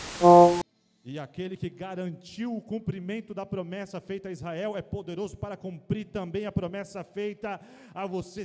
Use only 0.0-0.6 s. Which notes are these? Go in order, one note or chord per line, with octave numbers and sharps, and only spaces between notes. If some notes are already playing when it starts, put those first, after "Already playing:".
F3